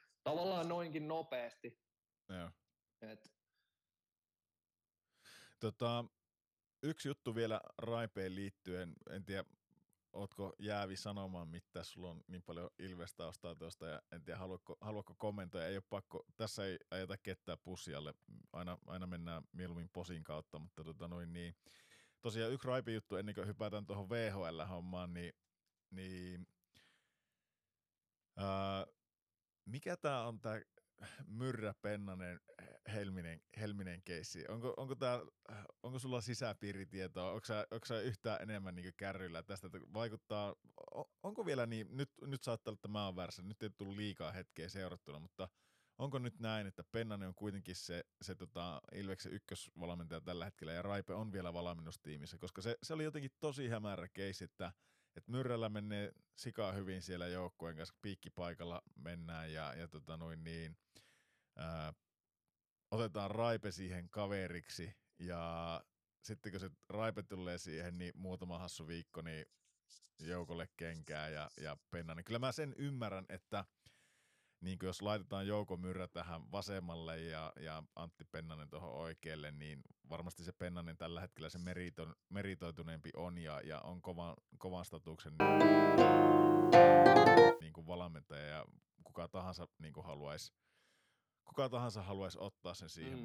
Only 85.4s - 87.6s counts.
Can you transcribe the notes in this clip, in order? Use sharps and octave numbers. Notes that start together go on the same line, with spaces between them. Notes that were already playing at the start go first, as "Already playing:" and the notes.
Already playing: G#2 D#3 G3
E4
G#2 D#3 F#3 F4
G2 D3 F3
G4
G#4
A4
A#4